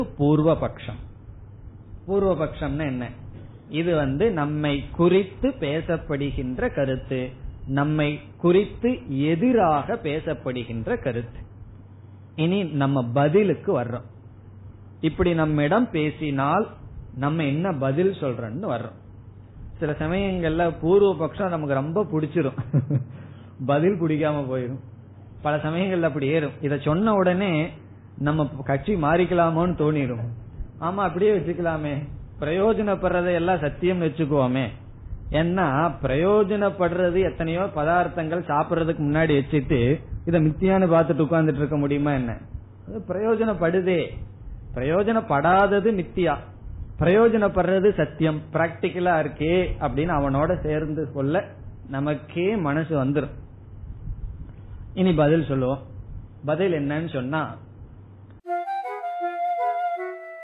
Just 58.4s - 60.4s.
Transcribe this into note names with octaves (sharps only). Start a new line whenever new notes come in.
F4 F5
G5
G#4 B4 F#5
F5
F4
G#4 B4
F#4 E5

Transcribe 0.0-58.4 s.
பூர்வபக்ஷம். பூர்வபக்ஷம்னா என்ன? இது வந்து நம்மை குறித்து பேசப்படுகின்ற கருத்து நம்மை குறித்து எதிராக பேசப்படுகின்ற கருத்து. இனி நம்ம பதிலுக்கு வர்றோம். இப்படி நம்மிடம் பேசினால் நம்ம என்ன பதில் சொல்றோம்னு வர்றோம். சில சமயங்கள்ல பூர்வ பட்சம் நமக்கு ரொம்ப பிடிச்சிரும். பதில் பிடிக்காம போயிடும் பல சமயங்கள்ல அப்படி ஏறும். இத சொன்ன உடனே நம்ம கட்சி மாறிக்கலாமோன்னு தோணிடும் ஆமா அப்படியே வச்சுக்கலாமே. பிரயோஜனப்படுறதை எல்லாம் சத்தியம் வச்சுக்குவோமே. ஏன்னா பிரயோஜனப்படுறது எத்தனையோ பதார்த்தங்கள் சாப்பிடுறதுக்கு முன்னாடி வச்சுட்டு இத மித்தியான்னு பார்த்துட்டு உட்கார்ந்துட்டு இருக்க முடியுமா என்ன? பிரயோஜனப்படுதே. பிரயோஜனப்படாதது மித்தியா. பிரயோஜனப்படுறது சத்தியம். பிராக்டிக்கலா இருக்கே அப்படின்னு அவனோட சேர்ந்து சொல்ல நமக்கே மனசு வந்துடும் இனி பதில் சொல்லுவோம். பதில் என்னன்னு சொன்னா